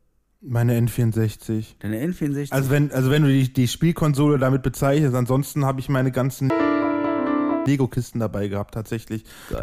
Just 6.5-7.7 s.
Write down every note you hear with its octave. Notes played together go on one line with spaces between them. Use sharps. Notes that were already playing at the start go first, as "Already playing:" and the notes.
Already playing: E4 A4 A#4
D4
E4
E4
C4
D4
E4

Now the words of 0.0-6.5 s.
Meine N64. Deine N64? Also wenn, also wenn du die, die Spielkonsole damit bezeichnest, ansonsten habe ich meine ganzen